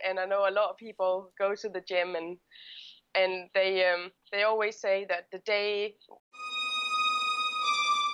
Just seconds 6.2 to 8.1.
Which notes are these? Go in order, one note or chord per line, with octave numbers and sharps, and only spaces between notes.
D#6
D6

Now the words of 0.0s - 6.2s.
And I know a lot of people go to the gym and and they um, they always say that the day